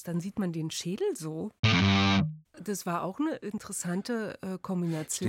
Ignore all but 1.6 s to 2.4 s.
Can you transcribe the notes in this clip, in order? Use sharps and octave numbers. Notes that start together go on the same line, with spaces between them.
A2
F2
G2